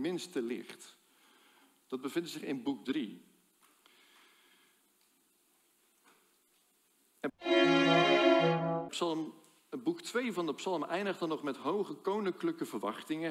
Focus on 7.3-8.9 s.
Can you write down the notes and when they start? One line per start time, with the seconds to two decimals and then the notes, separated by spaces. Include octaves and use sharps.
7.45 C#4 E4 F4
7.64 E3
7.84 E3
8.03 G#3
8.21 E4
8.41 E3
8.59 E3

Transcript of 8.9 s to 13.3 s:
psalm boek 2 van de psalm eindigt dan nog met hoge koninklijke verwachtingen.